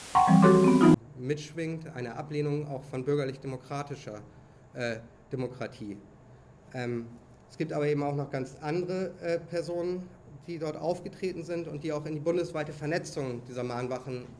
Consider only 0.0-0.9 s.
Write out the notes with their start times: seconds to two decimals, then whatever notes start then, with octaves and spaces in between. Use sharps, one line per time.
0.15 F#5 G5 A#5 C6 C#6
0.27 E3 F3 G3 C4
0.42 F#4 G4 A4 C#5 C6 D6
0.64 B3 C4
0.81 E3 F#3 B3 D#4 F4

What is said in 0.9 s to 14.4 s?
mitschwingt, eine Ablehnung auch von bürgerlich-demokratischer äh, Demokratie. Ähm, es gibt aber eben auch noch ganz andere äh, Personen, die dort aufgetreten sind und die auch in die bundesweite Vernetzung dieser Mahnwachen